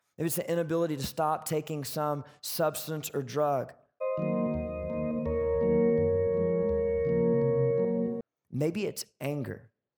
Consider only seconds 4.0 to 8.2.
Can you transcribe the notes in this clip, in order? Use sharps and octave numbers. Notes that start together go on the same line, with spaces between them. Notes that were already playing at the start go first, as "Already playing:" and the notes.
Already playing: C5 D#5
D#3 F#3 A#3
D#2
D#3 A#3
D#2 A#4 C#5
D#3 F#3 A#3
F#2
F3 G#3
D#2
C#3 F3 A#3
C3
F#3 A#3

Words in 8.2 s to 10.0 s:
Maybe it's anger.